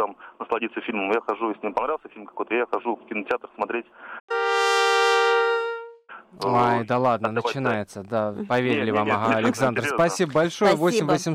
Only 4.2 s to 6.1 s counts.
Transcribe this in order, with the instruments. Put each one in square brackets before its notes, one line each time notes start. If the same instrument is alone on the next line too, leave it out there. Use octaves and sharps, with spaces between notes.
[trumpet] G4 [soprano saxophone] A#4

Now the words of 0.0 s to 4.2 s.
там насладиться фильмом. Я хожу, если мне понравился фильм какой-то, я хожу в кинотеатр смотреть.